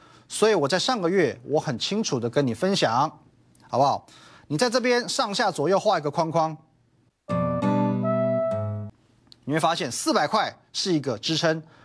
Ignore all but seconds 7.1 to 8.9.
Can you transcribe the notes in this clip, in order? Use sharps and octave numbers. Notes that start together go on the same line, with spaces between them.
F2 B2 D5
B2 G3 D4 B4
E5
G#2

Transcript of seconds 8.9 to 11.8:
你会发现四百块是一个支撑，